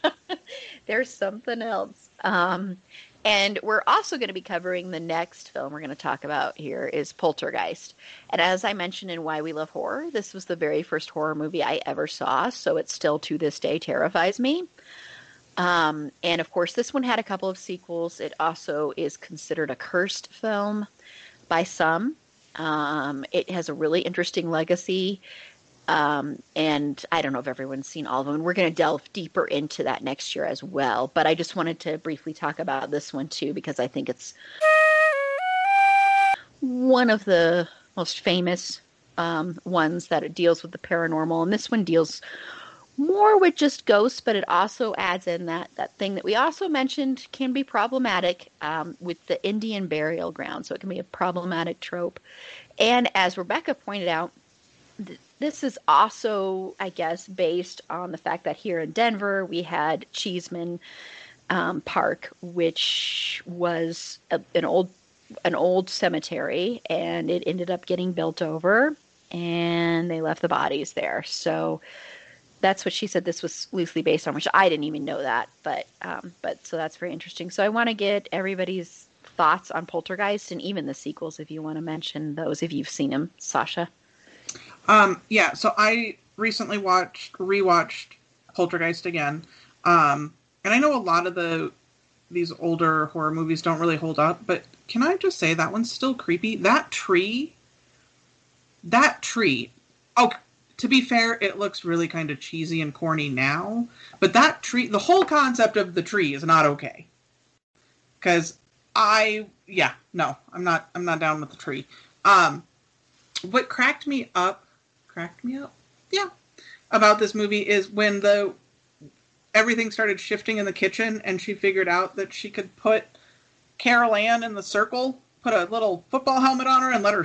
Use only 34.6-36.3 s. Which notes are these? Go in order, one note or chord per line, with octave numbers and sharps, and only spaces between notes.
D#5
C#5
F#5
G5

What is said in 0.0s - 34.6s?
there's something else. Um and we're also going to be covering the next film we're going to talk about here is Poltergeist. And as I mentioned in Why We Love Horror, this was the very first horror movie I ever saw, so it still to this day terrifies me. Um, and of course, this one had a couple of sequels. It also is considered a cursed film by some. Um, it has a really interesting legacy. Um, and I don't know if everyone's seen all of them. And we're going to delve deeper into that next year as well. But I just wanted to briefly talk about this one too, because I think it's